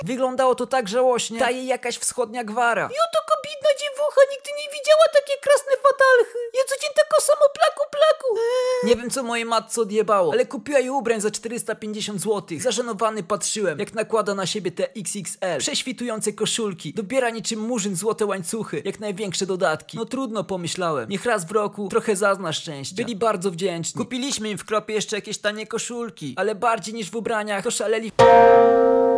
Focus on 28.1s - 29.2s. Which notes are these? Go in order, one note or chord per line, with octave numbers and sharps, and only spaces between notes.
A#3 C4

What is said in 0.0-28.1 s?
Wyglądało to tak żałośnie. Ta jej jakaś wschodnia gwara. Jo to kobietna dziewucha, nigdy nie widziała takie krasne fatalchy. Ja codziennie tylko samo plaku plaku. Nie wiem co mojej matce odjebało, ale kupiła jej ubrań za 450 zł. Zażenowany patrzyłem, jak nakłada na siebie te XXL. Prześwitujące koszulki, dobiera niczym murzyn złote łańcuchy, jak największe dodatki. No trudno pomyślałem, niech raz w roku trochę zazna szczęścia. Byli bardzo wdzięczni. Kupiliśmy im w kropie jeszcze jakieś tanie koszulki, ale bardziej niż w ubraniach to szaleli